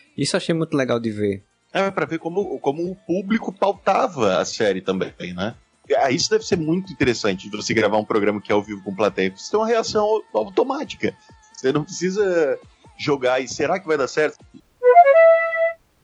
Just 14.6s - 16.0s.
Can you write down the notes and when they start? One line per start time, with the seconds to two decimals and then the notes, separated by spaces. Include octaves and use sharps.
14.83 B4
14.93 F5
15.03 C#5
15.13 E5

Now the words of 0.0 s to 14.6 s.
Isso achei muito legal de ver. É pra ver como, como o público pautava a série também, né? Ah, isso deve ser muito interessante de você gravar um programa que é ao vivo com plateia. Você tem uma reação au- automática. Você não precisa jogar e será que vai dar certo?